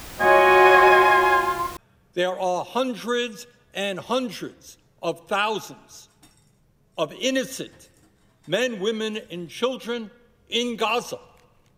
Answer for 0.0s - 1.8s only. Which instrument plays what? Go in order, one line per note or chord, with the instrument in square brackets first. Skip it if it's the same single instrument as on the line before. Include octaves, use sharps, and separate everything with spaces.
[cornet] F4 [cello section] F#4 C#5 D#5 [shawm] G#5 [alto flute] C6